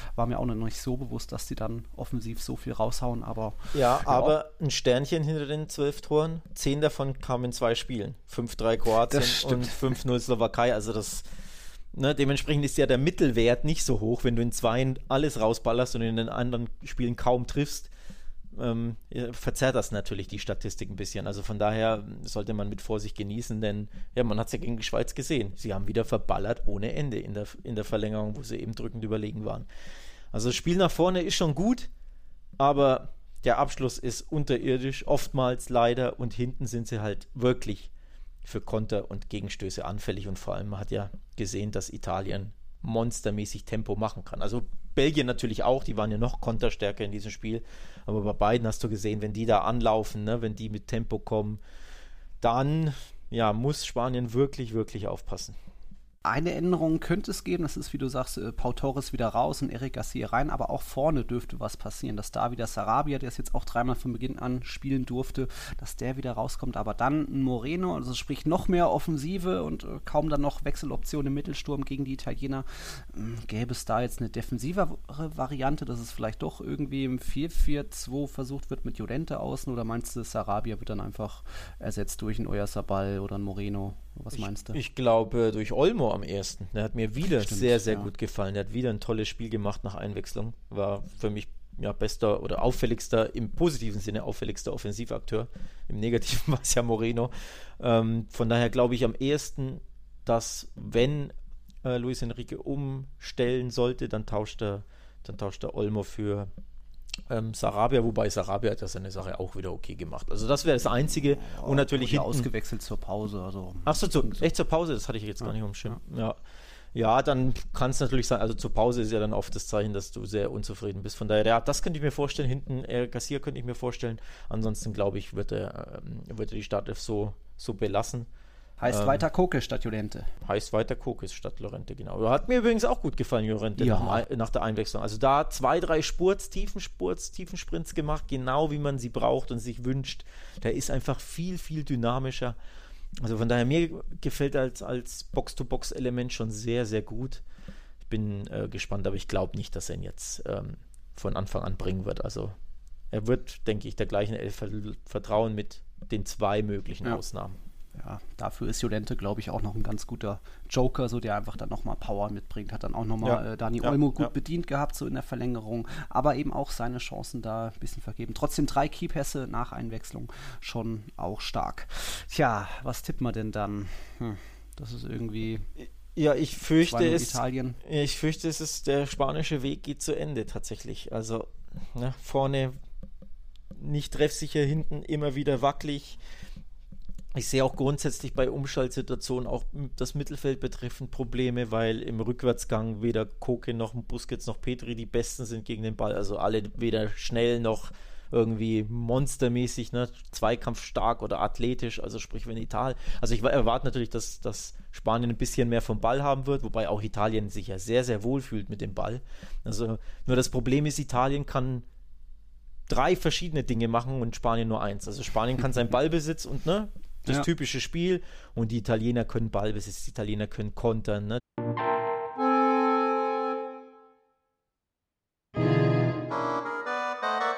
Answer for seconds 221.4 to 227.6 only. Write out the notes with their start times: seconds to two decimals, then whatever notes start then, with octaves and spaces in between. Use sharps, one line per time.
221.58 A#2 D4
221.77 A#4 E5 G5 A5 A#5 C6
222.38 C4 A4 G#5
225.56 B2 D3 E3 D#4 F4 G#4
226.30 A#3 C#4 D4 E4
226.65 G#4 A#4
226.86 B3 B4 D5
227.22 A3 C5 D#5 F#5
227.40 A#3 D5 E5 F#5 C#6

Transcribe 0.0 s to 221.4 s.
War mir auch noch nicht so bewusst, dass die dann offensiv so viel raushauen, aber. Ja, aber ein Sternchen hinter den zwölf Toren. Zehn davon kamen in zwei Spielen. 5-3 Kroatien und 5-0 Slowakei. Also das. Ne, dementsprechend ist ja der Mittelwert nicht so hoch, wenn du in zwei alles rausballerst und in den anderen Spielen kaum triffst. ähm, verzerrt das natürlich die Statistik ein bisschen. Also von daher sollte man mit Vorsicht genießen, denn ja, man hat es ja gegen die Schweiz gesehen. Sie haben wieder verballert ohne Ende in der, in der Verlängerung, wo sie eben drückend überlegen waren. Also das Spiel nach vorne ist schon gut, aber der Abschluss ist unterirdisch, oftmals leider, und hinten sind sie halt wirklich für Konter und Gegenstöße anfällig und vor allem man hat ja gesehen, dass Italien monstermäßig Tempo machen kann. Also Belgien natürlich auch, die waren ja noch konterstärker in diesem Spiel, aber bei beiden hast du gesehen, wenn die da anlaufen, ne, wenn die mit Tempo kommen, dann ja, muss Spanien wirklich, wirklich aufpassen. Eine Änderung könnte es geben, das ist, wie du sagst, äh, Pau Torres wieder raus und Eric Garcia rein, aber auch vorne dürfte was passieren, dass da wieder Sarabia, der es jetzt auch dreimal von Beginn an spielen durfte, dass der wieder rauskommt, aber dann ein Moreno, also sprich noch mehr Offensive und äh, kaum dann noch Wechseloptionen im Mittelsturm gegen die Italiener. Ähm, gäbe es da jetzt eine defensivere Variante, dass es vielleicht doch irgendwie im 4-4-2 versucht wird mit Jolente außen oder meinst du, Sarabia wird dann einfach ersetzt durch einen Oyarzabal oder einen Moreno? Was meinst du? Ich glaube durch Olmo am ersten. Der hat mir wieder Stimmt, sehr, sehr ja. gut gefallen. Der hat wieder ein tolles Spiel gemacht nach Einwechslung. War für mich ja, bester oder auffälligster, im positiven Sinne auffälligster Offensivakteur. Im negativen war es ja Moreno. Ähm, von daher glaube ich am ehesten, dass wenn äh, Luis Enrique umstellen sollte, dann tauscht er, dann tauscht er Olmo für ähm, Sarabia, wobei Sarabia hat ja seine Sache auch wieder okay gemacht. Also das wäre das Einzige. Ja, und natürlich hinten, ausgewechselt zur Pause. Also Achso, zu, echt zur Pause? Das hatte ich jetzt ja, gar nicht um Schirm. Ja. ja. Ja, dann kann es natürlich sein, also zur Pause ist ja dann oft das Zeichen, dass du sehr unzufrieden bist. Von daher, ja, das könnte ich mir vorstellen. Hinten, äh, Gassier könnte ich mir vorstellen. Ansonsten glaube ich, wird er, äh, wird er die Startelf so, so belassen. Heißt ähm, weiter Koke statt Jolente. Heißt weiter Koke statt Lorente, genau. Hat mir übrigens auch gut gefallen, Lorente, ja. nach, nach, der Einwechslung. Also da zwei, drei Spurts, tiefen Spurts, tiefen Sprints gemacht, genau wie man sie braucht und sich wünscht. Der ist einfach viel, viel dynamischer. Also von daher, mir gefällt als, als Box-to-Box-Element schon sehr, sehr gut. Ich bin äh, gespannt, aber ich glaube nicht, dass er ihn jetzt ähm, von Anfang an bringen wird. Also er wird, denke ich, der gleichen Elf vertrauen mit den zwei möglichen ja. Ausnahmen ja, dafür ist Jolente, glaube ich, auch noch ein ganz guter Joker, so der einfach dann nochmal Power mitbringt. Hat dann auch nochmal ja, äh, Dani ja, Olmo gut ja. bedient gehabt, so in der Verlängerung, aber eben auch seine Chancen da ein bisschen vergeben. Trotzdem drei Keypässe nach Einwechslung schon auch stark. Tja, was tippt man denn dann? Hm, das ist irgendwie. Ja, ich fürchte es. Italien. Ich fürchte, es ist der spanische Weg geht zu Ende tatsächlich. Also ne, vorne nicht treffsicher, hinten immer wieder wackelig ich sehe auch grundsätzlich bei Umschaltsituationen auch das Mittelfeld betreffend Probleme, weil im Rückwärtsgang weder Koke noch Busquets noch Petri die Besten sind gegen den Ball. Also alle weder schnell noch irgendwie monstermäßig, ne, zweikampfstark oder athletisch, also sprich wenn Italien, also ich erwarte natürlich, dass, dass Spanien ein bisschen mehr vom Ball haben wird, wobei auch Italien sich ja sehr, sehr wohl fühlt mit dem Ball. Also nur das Problem ist, Italien kann drei verschiedene Dinge machen und Spanien nur eins. Also Spanien kann seinen Ballbesitz und ne, das ja. typische Spiel. Und die Italiener können Ballbesitz, die Italiener können kontern, ne?